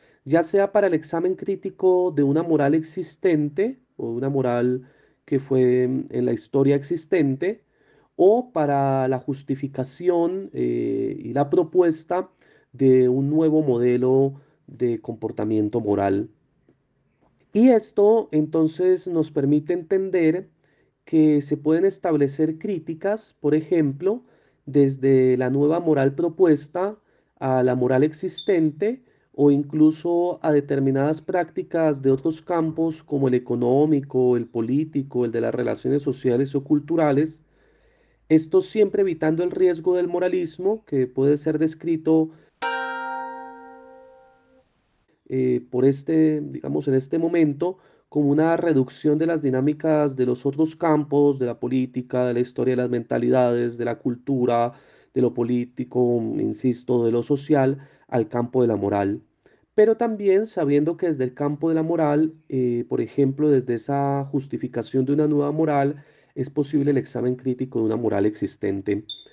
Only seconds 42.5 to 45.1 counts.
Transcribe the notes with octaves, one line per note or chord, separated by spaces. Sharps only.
C4 A#4 G5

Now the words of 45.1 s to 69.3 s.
eh, por este, digamos, en este momento como una reducción de las dinámicas de los otros campos, de la política, de la historia de las mentalidades, de la cultura, de lo político, insisto, de lo social, al campo de la moral. Pero también sabiendo que desde el campo de la moral, eh, por ejemplo, desde esa justificación de una nueva moral, es posible el examen crítico de una moral existente.